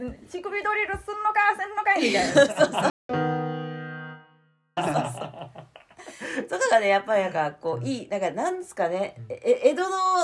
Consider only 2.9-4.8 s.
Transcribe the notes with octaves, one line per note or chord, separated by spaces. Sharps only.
D#3 B3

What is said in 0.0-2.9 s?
乳首ドリルすんのかせんのかい？みたいな。